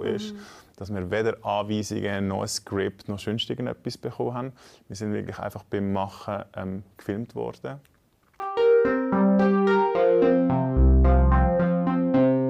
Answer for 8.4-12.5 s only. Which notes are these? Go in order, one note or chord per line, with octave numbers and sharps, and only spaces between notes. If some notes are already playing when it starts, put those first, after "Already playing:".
Already playing: G4
A#4
C4
G3
G4
A#4
F3
C4
C3
C2
F3
C4
F3
C4
C3